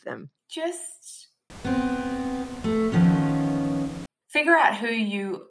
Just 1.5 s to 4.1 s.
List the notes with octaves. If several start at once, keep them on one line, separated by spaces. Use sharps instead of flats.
B3 C4
A3
D#3 F3 B3 C#4